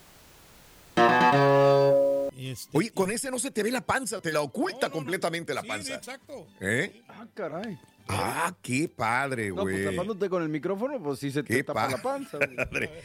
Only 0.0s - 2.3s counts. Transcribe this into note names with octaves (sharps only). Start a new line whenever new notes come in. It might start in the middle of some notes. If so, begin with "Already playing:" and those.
A#2
B2
B2
C#3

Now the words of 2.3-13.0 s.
Este, Oye, con ese no se te ve la panza, te la oculta completamente la sí, panza. exacto. ¿Eh? Ah, caray. Ah, qué padre, No, pues güey. tapándote con el micrófono, pues sí se te Qué tapa la panza. güey. padre.